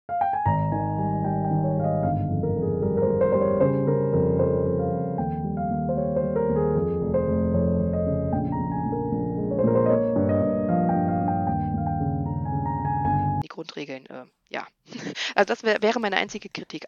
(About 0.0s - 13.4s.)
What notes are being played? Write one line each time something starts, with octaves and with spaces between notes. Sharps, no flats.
F5
G5
G#5
G#1 A#5
D#3 G#5
G3 G#5
G3 G5
G5
D#3
C#5
G#2 F5
D#5
G1 F5
F2
A#4
F2
G#4
G3 A#4
A#4
C5
G3
C5
G3 C5
C#5
C#3 C5
C#3 A#4
F2 A#4
F2 C5
F2
F5
F2
D#2 G5
G3
F5
D#2
C5
G3 C#5
C5
G3
A#4
D#2
G#4
F2 G#4
F1
C5
F1
F2 C#5
F1
D#5
C#3
A#1 G5
A#5
A#1
G#5
A#1
A#4
A#1
G#3
C#5
C5
A#2 A#4
C5
D#5
A#3 C#5
G2
D#5
G2
F3 F5
G5
G2
F5
G2
G5
D#2 G5
D#2 F5
G5
C#3
C#3 A#5
G#5
C#3
A#5
C#3
G#5
G1 G#5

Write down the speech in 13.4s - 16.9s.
die Grundregeln, äh, ja. Also das wär, wäre meine einzige Kritik.